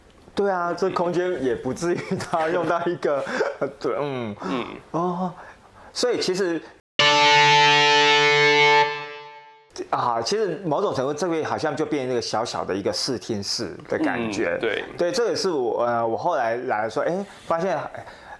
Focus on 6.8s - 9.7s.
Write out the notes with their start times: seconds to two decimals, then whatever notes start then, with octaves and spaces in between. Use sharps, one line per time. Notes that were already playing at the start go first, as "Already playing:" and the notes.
7.00 A4 D5